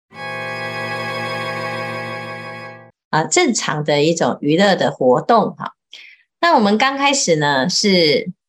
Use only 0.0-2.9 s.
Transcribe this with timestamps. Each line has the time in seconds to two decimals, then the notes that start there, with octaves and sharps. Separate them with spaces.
0.13 A#2 E3 G4 C5 G#5 C#6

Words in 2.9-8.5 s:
啊正常的一种娱乐的活动哈。那我们刚开始呢是